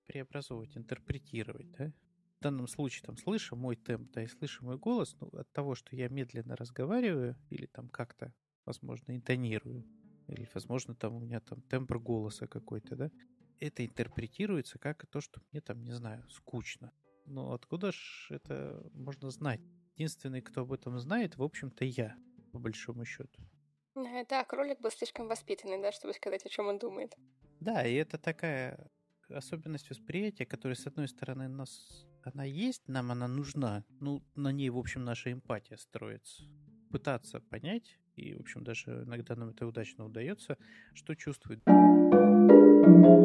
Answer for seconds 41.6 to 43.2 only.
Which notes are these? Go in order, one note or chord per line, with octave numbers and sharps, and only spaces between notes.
F#3 A3 D4 F4 D5 G#5
G#3 F4 B4
D4 G4 G#4 A#4 B4 D5
F3 F#3 D4 E4
G#4 C5 E5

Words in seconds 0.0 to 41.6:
преобразовывать, интерпретировать, да? В данном случае, там, слыша мой темп, да, и слыша мой голос, ну, от того, что я медленно разговариваю или там как-то, возможно, интонирую, или, возможно, там у меня там тембр голоса какой-то, да, это интерпретируется как то, что мне там, не знаю, скучно. Но откуда ж это можно знать? Единственный, кто об этом знает, в общем-то, я, по большому счету. Да, кролик был слишком воспитанный, да, чтобы сказать, о чем он думает. Да, и это такая особенность восприятия, которая, с одной стороны, нас она есть, нам она нужна. Ну, на ней, в общем, наша эмпатия строится. Пытаться понять, и, в общем, даже иногда нам это удачно удается, что чувствуют